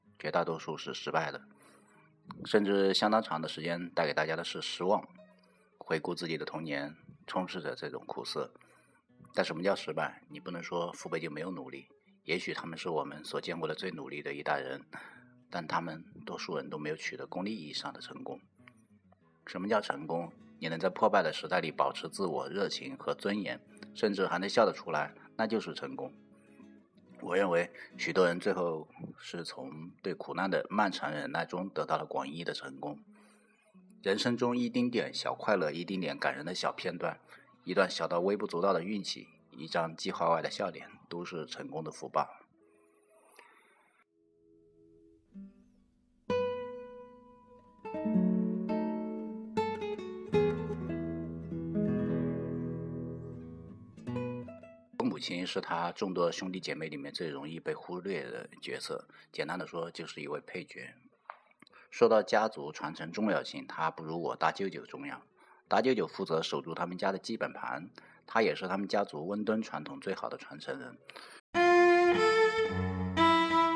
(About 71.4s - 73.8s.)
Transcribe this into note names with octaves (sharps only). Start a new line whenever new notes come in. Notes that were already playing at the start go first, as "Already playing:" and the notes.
F4
A4
F#2
E4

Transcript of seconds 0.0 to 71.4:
绝大多数是失败的，甚至相当长的时间带给大家的是失望。回顾自己的童年，充斥着这种苦涩。但什么叫失败？你不能说父辈就没有努力，也许他们是我们所见过的最努力的一代人，但他们多数人都没有取得功利意义上的成功。什么叫成功？你能在破败的时代里保持自我热情和尊严，甚至还能笑得出来，那就是成功。我认为，许多人最后是从对苦难的漫长忍耐中得到了广义的成功。人生中一丁点小快乐，一丁点感人的小片段，一段小到微不足道的运气，一张计划外的笑脸，都是成功的福报。亲是他众多兄弟姐妹里面最容易被忽略的角色。简单的说，就是一位配角。说到家族传承重要性，他不如我大舅舅重要。大舅舅负责守住他们家的基本盘，他也是他们家族温敦传统最好的传承人。